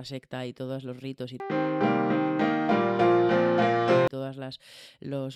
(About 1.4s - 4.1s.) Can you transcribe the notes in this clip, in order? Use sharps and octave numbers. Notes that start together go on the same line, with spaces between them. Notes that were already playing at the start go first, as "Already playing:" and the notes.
Already playing: G4
D#3 C4
C3 D#3 G3 A#3 G4
D#3 C4
D#3 A#3 D#4
A#2 G3 A#3 F4
A#2 F3 A#3 F4
A#2 F3 C4
A#2 A#3 F4
C3 F3 C4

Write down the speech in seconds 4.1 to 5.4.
todos los,